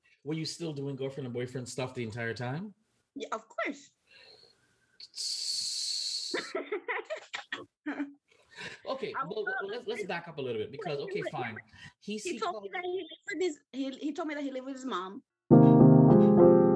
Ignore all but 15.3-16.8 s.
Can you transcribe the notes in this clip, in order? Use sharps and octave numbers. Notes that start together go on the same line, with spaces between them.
C3 D#3 A#3
C3 D#3 A#3
F3 G#3 C4 G4
F3 G#3 C4 G4